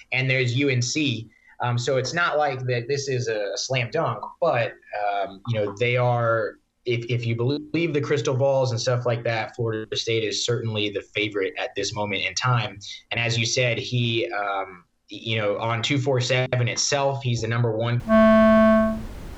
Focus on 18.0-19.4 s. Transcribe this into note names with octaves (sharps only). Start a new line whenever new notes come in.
A3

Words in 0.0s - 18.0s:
and there's UNC. Um, so it's not like that. This is a slam dunk, but um, you know they are. If, if you believe the crystal balls and stuff like that, Florida State is certainly the favorite at this moment in time. And as you said, he um, you know, on 247 itself, he's the number one